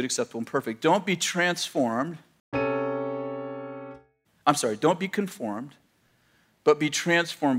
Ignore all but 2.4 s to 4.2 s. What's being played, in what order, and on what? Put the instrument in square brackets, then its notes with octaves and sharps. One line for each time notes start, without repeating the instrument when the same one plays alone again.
[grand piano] C3 C#4 A4 D#7